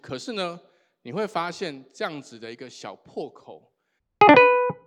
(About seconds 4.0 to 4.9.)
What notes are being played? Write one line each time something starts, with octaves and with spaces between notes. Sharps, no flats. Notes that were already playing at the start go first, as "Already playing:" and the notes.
G#4
D4
B4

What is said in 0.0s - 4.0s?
可是呢？你会发现这样子的一个小破口，